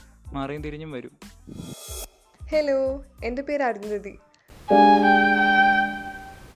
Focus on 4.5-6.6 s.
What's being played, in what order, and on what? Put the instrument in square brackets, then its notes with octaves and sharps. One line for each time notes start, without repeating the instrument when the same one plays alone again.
[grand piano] G#3 D4 G4 D5 F5 [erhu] G#5
[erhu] G5
G5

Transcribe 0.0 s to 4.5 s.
മാറിയും തിരിഞ്ഞും വരും. ഹലോ എന്റെ പേര് അരുന്ധതി.